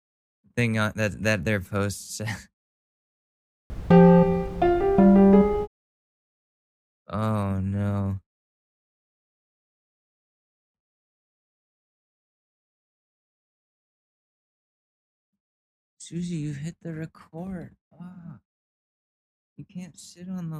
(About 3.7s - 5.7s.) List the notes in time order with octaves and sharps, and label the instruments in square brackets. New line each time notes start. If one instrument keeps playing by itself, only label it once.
[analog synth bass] F3 [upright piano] G4
[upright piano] F4
G4
[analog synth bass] G3 [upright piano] F4
[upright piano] G4
G#4